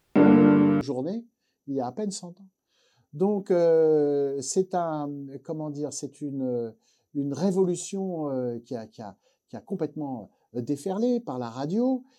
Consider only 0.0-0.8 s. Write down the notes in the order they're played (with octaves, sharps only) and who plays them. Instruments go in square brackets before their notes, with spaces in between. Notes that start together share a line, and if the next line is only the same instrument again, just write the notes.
[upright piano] G2 D3 A#3 D4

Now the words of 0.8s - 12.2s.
journées il y a à peine 100 ans. Donc euh, c'est un comment dire, c'est une une révolution euh, qui a qui a qui a complètement déferlé par la radio.